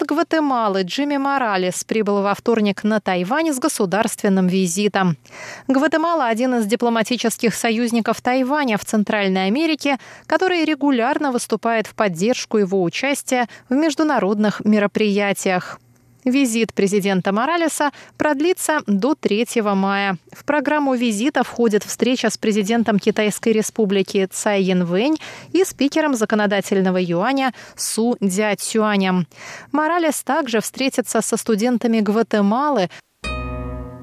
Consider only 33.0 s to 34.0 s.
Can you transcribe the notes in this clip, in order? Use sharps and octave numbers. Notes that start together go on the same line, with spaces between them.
B1 F2 B2 D#5